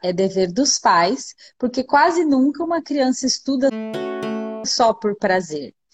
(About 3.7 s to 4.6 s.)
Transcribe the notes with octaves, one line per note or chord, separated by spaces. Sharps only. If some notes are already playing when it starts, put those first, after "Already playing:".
Already playing: A3
C#4 F#4
A3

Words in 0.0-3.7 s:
é dever dos pais, porque quase nunca uma criança estuda